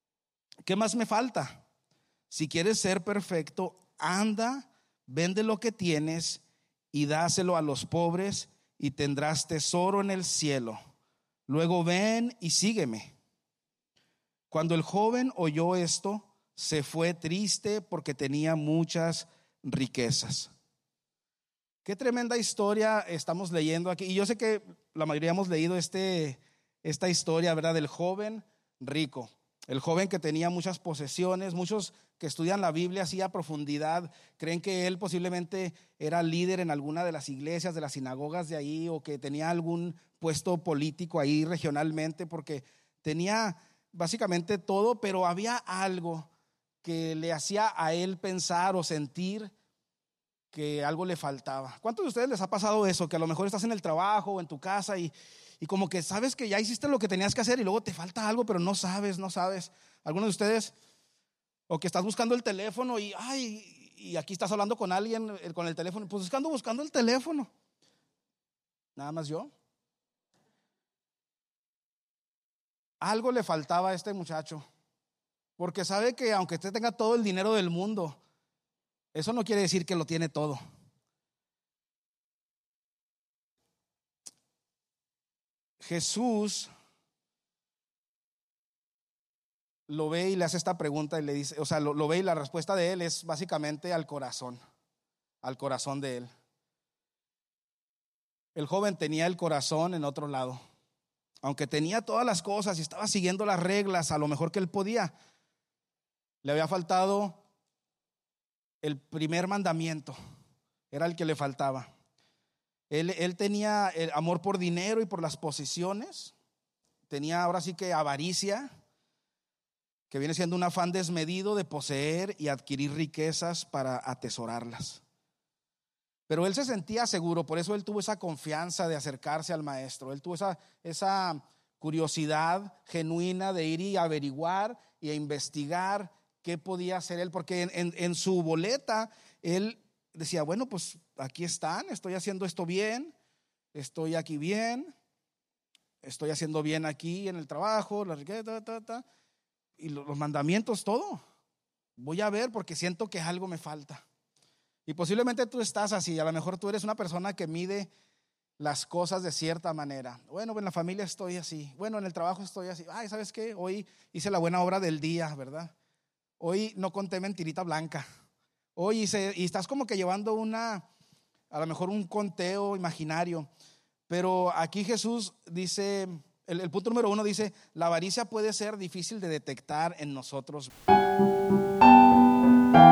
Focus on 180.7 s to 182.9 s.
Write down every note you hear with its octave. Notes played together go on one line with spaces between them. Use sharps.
G3 F#5 G#5
G3
G3
B3 G5 A5
B3
B3
E3 F5 G5